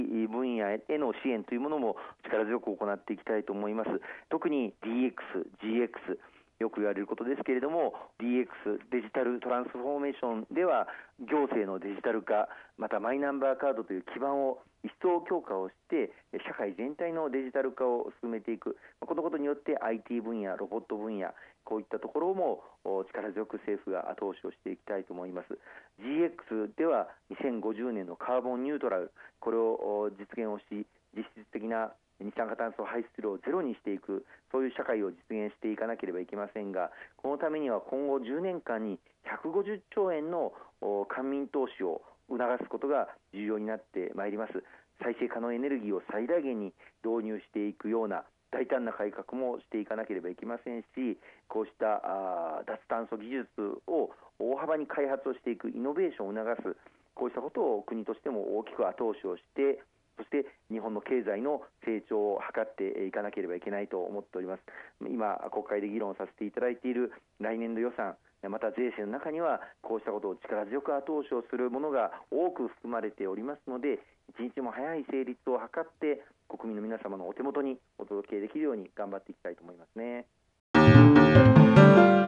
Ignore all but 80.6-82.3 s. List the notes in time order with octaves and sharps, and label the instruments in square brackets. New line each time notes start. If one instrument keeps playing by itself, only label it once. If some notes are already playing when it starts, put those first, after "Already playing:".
[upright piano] D#2
[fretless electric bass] A2
[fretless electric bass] A#2 [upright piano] D3
[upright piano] D#2
[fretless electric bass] A2 [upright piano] C4
[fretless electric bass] A2
[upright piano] A2 [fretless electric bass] D#3
[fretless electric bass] D3 [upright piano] G3
[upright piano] F4